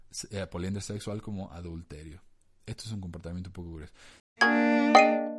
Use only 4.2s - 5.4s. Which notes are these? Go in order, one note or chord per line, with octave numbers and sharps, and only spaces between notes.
A#3 D4 F#4 G#4 A#4 G#6
G#4 D5 D#5 G5 C7 D#7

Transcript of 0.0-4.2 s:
eh, sexual como adulterio. Esto es un comportamiento poco grueso.